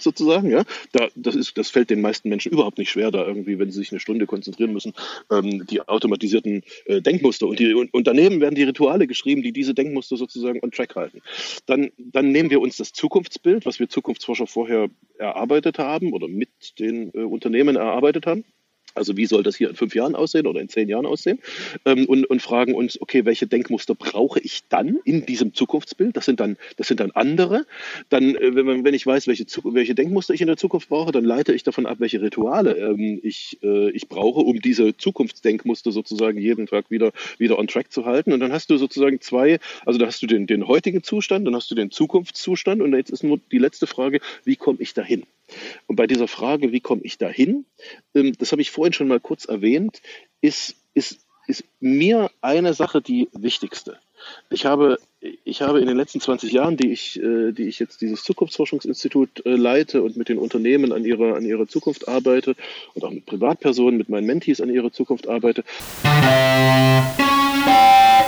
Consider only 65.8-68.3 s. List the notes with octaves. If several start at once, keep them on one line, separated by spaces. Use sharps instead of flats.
D3
C3 E5
C#4
C#5 G5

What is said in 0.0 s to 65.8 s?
sozusagen. Ja, da, das ist, das fällt den meisten Menschen überhaupt nicht schwer, da irgendwie, wenn sie sich eine Stunde konzentrieren müssen, ähm, die automatisierten äh, Denkmuster und die, und, und daneben werden die Rituale geschrieben, die diese Denkmuster sozusagen on track halten. Dann dann nehmen wir uns das Zukunftsbild, was wir Zukunftsforscher vorher erarbeitet haben oder mit den äh, Unternehmen erarbeitet haben, also wie soll das hier in fünf Jahren aussehen oder in zehn Jahren aussehen? Ähm, und, und fragen uns, okay, welche Denkmuster brauche ich dann in diesem Zukunftsbild? Das sind dann, das sind dann andere. Dann, äh, wenn, wenn ich weiß, welche, welche Denkmuster ich in der Zukunft brauche, dann leite ich davon ab, welche Rituale ähm, ich, äh, ich brauche, um diese Zukunftsdenkmuster sozusagen jeden Tag wieder, wieder on track zu halten. Und dann hast du sozusagen zwei, also da hast du den, den heutigen Zustand, dann hast du den Zukunftszustand und jetzt ist nur die letzte Frage, wie komme ich dahin? Und bei dieser Frage, wie komme ich dahin, ähm, das habe ich vorhin schon mal kurz erwähnt, ist, ist, ist mir eine Sache die wichtigste. Ich habe, ich habe in den letzten 20 Jahren, die ich, äh, die ich jetzt dieses Zukunftsforschungsinstitut äh, leite und mit den Unternehmen an ihrer, an ihrer Zukunft arbeite und auch mit Privatpersonen, mit meinen Mentees an ihrer Zukunft arbeite,